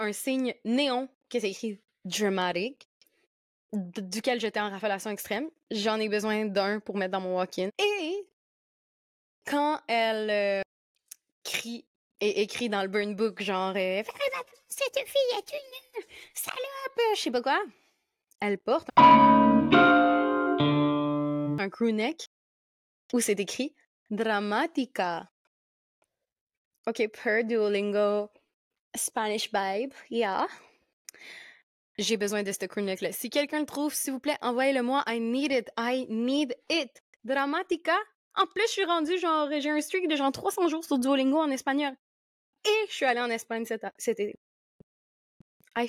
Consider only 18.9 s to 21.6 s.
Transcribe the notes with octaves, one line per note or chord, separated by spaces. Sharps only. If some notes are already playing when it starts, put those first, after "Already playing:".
D2 C3 A#3 C#4 D#4 B5
D4 F#4 G#4 C5 F5
D3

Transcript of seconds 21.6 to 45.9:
un crew neck où c'est écrit Dramatica. OK, per Duolingo Spanish Vibe, yeah. J'ai besoin de ce crewneck-là. Si quelqu'un le trouve, s'il vous plaît, envoyez-le-moi. I need it. I need it. Dramatica. En plus, je suis rendue, genre, j'ai un streak de genre 300 jours sur Duolingo en espagnol. Et je suis allée en Espagne cet, cet été. I